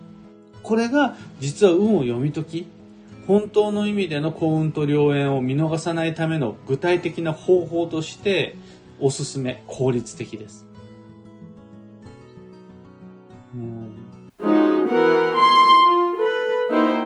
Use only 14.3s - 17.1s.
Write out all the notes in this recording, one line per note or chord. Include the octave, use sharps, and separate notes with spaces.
F3 G#3 C#4 D#4 F#4
E3 B3 F#4 A#4 F#5
E4 C6
F4
A4 B4
A#3 D#4 E4 F#4 C5 G5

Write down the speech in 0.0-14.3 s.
これが実は運を読み解き、本当の意味での幸運と良縁を見逃さないための具体的な方法としておすすめ、効率的です。うん